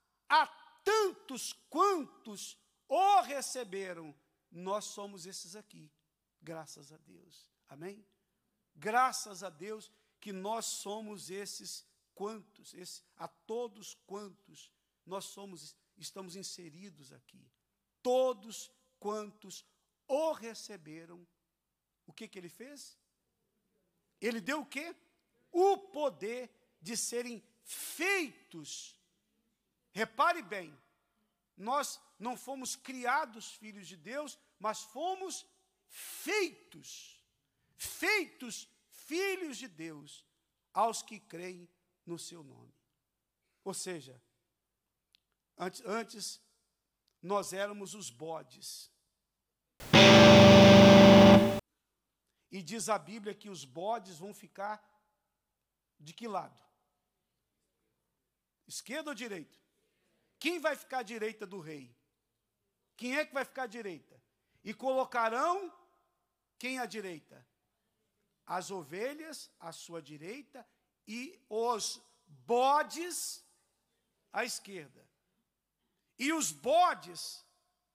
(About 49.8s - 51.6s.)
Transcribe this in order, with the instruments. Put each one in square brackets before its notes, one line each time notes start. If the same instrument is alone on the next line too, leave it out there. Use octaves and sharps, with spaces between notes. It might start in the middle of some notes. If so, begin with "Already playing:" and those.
[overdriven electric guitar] A2 G3